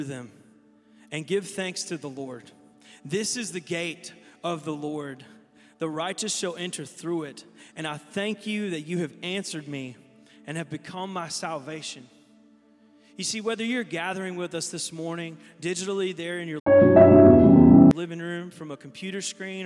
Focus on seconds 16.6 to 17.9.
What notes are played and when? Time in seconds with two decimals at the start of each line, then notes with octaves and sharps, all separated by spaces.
16.66 G2 C#5
16.81 F#3
16.96 G2 E5
17.11 F#3
17.26 E2
17.41 C#3 E3 G3
17.56 E2
17.70 C#3 E3 G3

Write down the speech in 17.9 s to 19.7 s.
living room from a computer screen